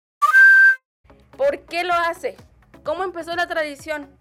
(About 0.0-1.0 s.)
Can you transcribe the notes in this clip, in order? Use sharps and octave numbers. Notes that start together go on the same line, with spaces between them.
D6
D#6
G6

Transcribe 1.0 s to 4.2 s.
¿Por qué lo hace? ¿Cómo empezó la tradición?